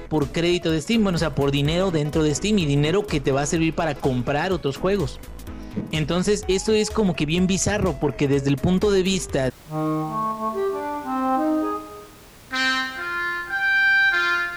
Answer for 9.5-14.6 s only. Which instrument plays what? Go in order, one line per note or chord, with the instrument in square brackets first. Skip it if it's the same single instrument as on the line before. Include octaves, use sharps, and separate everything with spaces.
[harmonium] D#3
A3
A3
G4
D4
C4
D#4
G#4
[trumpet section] C4
F4
G5
F4